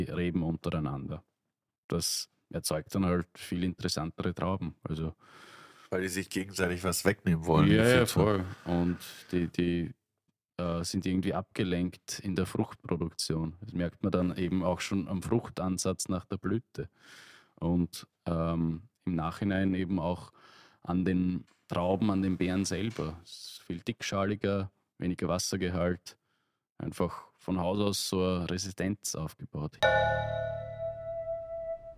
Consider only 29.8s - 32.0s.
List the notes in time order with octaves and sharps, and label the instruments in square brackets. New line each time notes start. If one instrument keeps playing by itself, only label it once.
[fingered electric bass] D1 [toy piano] C5 G#5 [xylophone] D#5 [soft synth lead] E5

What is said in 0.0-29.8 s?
Reben untereinander. Das erzeugt dann halt viel interessantere Trauben. Also Weil die sich gegenseitig was wegnehmen wollen. ja, ja, voll. Und die, die äh, sind irgendwie abgelenkt in der Fruchtproduktion. Das merkt man dann eben auch schon am Fruchtansatz nach der Blüte. Und ähm, im Nachhinein eben auch an den Trauben, an den Beeren selber. Es ist viel dickschaliger, weniger Wassergehalt. Einfach von Haus aus so eine Resistenz aufgebaut,